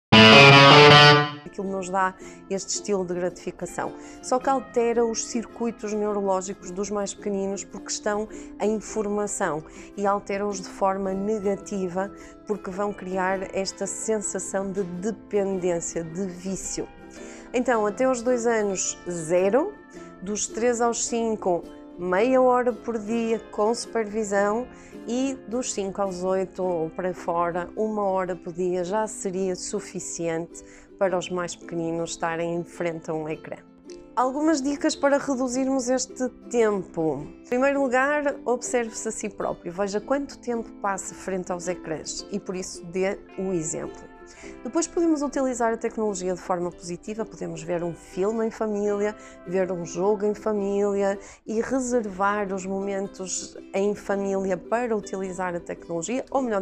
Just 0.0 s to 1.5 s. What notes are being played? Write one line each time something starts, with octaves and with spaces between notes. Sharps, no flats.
A2
C#3
C#3
D3
D3